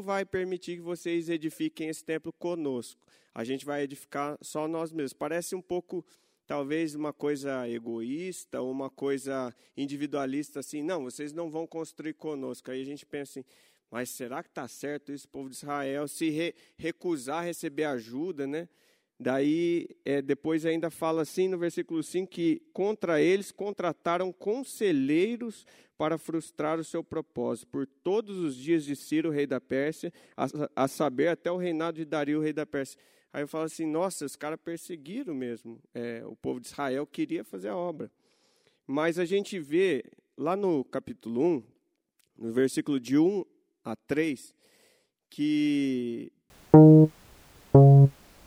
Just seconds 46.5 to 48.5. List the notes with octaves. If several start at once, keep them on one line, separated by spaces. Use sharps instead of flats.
D#3
C#3